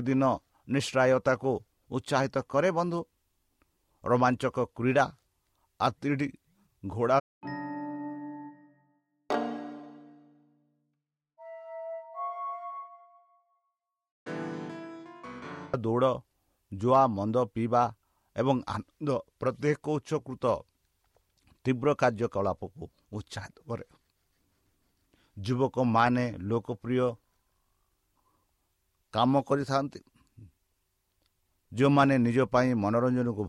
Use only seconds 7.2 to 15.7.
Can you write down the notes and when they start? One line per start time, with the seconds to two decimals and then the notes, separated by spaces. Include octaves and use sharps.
7.43 C#3 F#3 D4 A5 A#6
9.30 D3 F#3 A#3
11.38 E5 A#5
12.14 F5 C#6
14.26 A#2 D3 E3 G3 B3 E4
14.69 E4
15.06 F4
15.24 C2 B3 C#6
15.42 F#2 D3 F3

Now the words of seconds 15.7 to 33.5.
ଦୌଡ଼ ଜୁଆ ମନ୍ଦ ପିଇବା ଏବଂ ଆନନ୍ଦ ପ୍ରତ୍ୟେକ ଉଚ୍ଚକୃତ ତୀବ୍ର କାର୍ଯ୍ୟକଳାପକୁ ଉତ୍ସାହିତ କରେ। ଯୁବକମାନେ ଲୋକପ୍ରିୟ କାମ କରିଥାନ୍ତି। ଯେଉଁମାନେ ନିଜ ପାଇଁ ମନୋରଞ୍ଜନକୁ